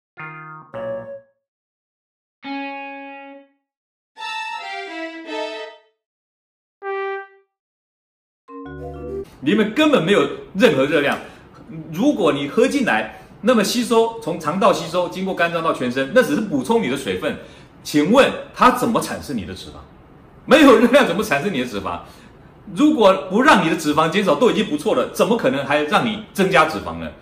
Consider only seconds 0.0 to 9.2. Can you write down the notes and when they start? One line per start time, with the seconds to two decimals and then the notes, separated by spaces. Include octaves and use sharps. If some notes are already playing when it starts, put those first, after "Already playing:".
0.17 D#3 F4
0.74 B1 A#2 C#5
2.44 C#4
4.17 A5 A#5 E6
4.58 G4 F5
4.88 E4
5.26 D#4 A4 D#5 E5
6.83 G4
8.48 C#4 A#4 C6
8.65 D2 D3 F#4
8.80 B4 D#5 F5
8.94 A#3 D4 F4
9.08 G4